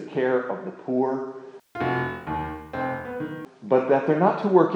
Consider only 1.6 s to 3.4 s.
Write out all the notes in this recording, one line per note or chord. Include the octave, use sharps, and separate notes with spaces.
F4
F1 F#4
D#2 D#3
F1 C4
B3
D#3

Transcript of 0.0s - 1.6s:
care of the poor,